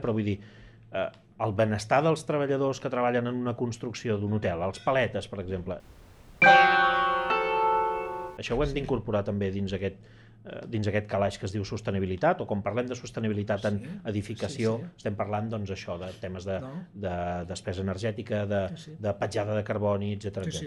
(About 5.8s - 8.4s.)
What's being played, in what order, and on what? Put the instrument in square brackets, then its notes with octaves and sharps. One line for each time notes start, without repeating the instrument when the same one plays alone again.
[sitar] F3 F#3 [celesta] G5 G6 D7
[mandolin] A4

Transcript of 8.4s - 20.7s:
això ho hem d'incorporar també dins aquest, eh, dins aquest calaix que es diu sostenibilitat, o quan parlem de sostenibilitat en Sí, edificació, sí, sí. estem parlant doncs, això de temes de, No. de despesa energètica, de, Sí, sí. de petjada de carboni, etc Sí, sí.